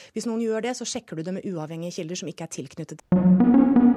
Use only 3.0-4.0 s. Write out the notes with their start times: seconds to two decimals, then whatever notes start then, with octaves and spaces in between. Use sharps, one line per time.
3.12 F#3
3.40 B3
3.54 C#4
3.76 B3